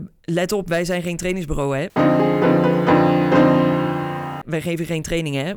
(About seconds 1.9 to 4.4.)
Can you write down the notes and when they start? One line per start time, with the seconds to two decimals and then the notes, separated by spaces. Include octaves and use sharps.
1.96 F2 D3 F3 C4 D#4 D#5
2.19 G#4
2.42 F2 D3 F3 C4 D#4 B4
2.64 B4
2.87 F2 D3 F3 C4 D#4 B4
3.32 F2 D3 F3 C4 D#4 C5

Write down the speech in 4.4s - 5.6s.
Wij geven geen trainingen, hè?